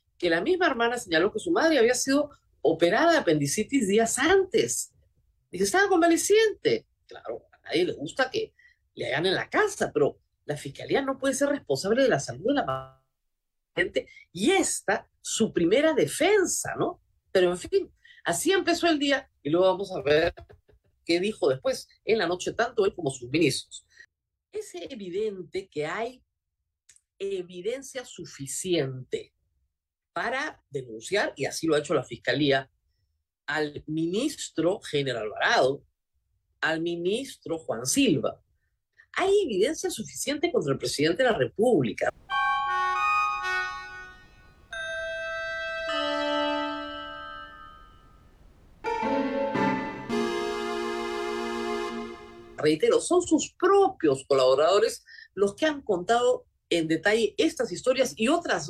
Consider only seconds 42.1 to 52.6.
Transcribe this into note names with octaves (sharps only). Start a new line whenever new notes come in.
G5 G#5 C#6 G7
F#4
D#6
F#4
E5 G6
D4 D#6 E6 A6
A4 A#4
A3 C4 C#4
C3 G3 D4 A4
A#3 F4 G#4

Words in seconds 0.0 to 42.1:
que la misma hermana señaló que su madre había sido operada de apendicitis días antes y que estaba convaleciente. Claro, a nadie le gusta que le hagan en la casa, pero la fiscalía no puede ser responsable de la salud de la gente y esta su primera defensa, ¿no? Pero en fin, así empezó el día y luego vamos a ver qué dijo después en la noche tanto él como sus ministros. Es evidente que hay evidencia suficiente para denunciar, y así lo ha hecho la fiscalía, al ministro General Alvarado, al ministro Juan Silva, hay evidencia suficiente contra el presidente de la República.